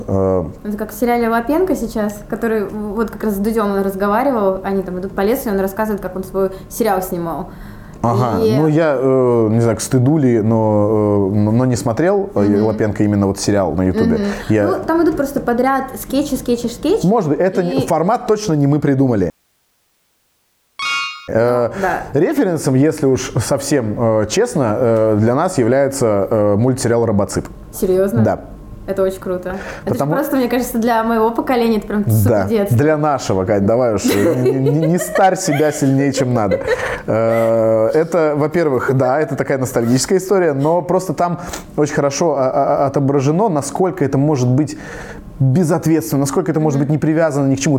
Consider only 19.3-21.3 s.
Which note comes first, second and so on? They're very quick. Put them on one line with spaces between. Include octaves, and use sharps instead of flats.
C#6 D#6 F6